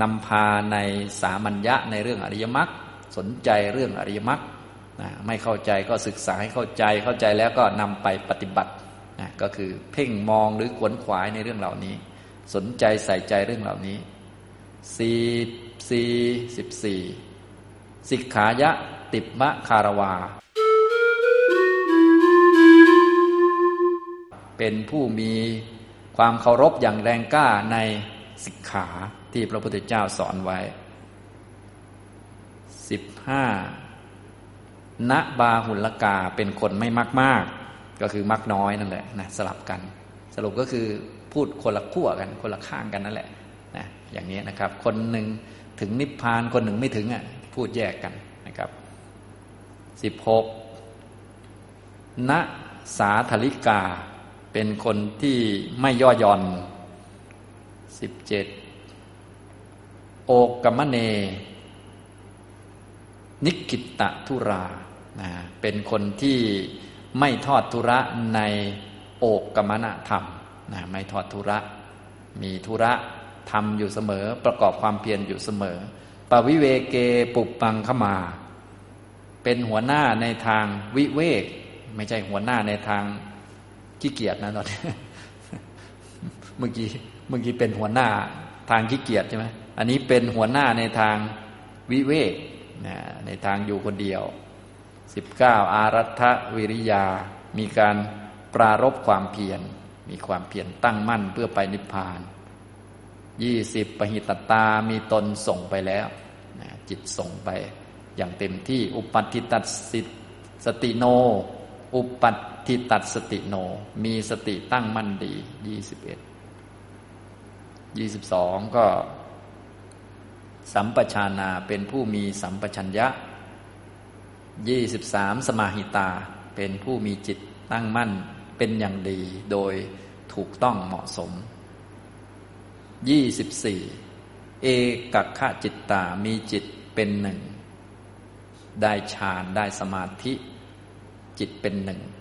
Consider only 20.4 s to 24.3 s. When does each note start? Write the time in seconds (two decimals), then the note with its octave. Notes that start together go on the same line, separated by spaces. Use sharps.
20.56 A4
20.89 A#4
21.21 B4
21.49 F4
21.54 F#4
21.87 E4
22.20 F4
22.53 E4
22.85 F4